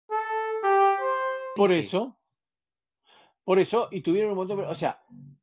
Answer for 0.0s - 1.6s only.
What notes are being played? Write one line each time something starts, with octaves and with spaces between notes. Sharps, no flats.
A4
G4
C5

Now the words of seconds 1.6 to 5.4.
por eso, por eso, y tuvieron un montón de... O sea,